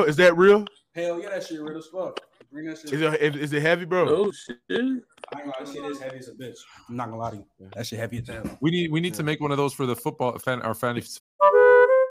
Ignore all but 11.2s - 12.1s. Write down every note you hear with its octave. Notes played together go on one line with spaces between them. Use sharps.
D5 B5 D6
G#4 B4
C5